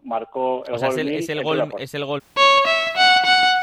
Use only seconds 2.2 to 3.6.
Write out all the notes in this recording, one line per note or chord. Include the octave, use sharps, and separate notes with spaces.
C#5
E5
F#5
F#5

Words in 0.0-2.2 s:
marcó el o sea, gol es el, es el gol, es el gol